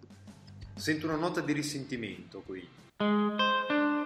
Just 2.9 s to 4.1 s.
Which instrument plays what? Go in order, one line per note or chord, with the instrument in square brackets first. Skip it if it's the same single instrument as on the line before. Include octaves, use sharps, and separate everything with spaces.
[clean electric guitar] G#3
C5
D4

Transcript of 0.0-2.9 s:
Sento una nota di risentimento qui.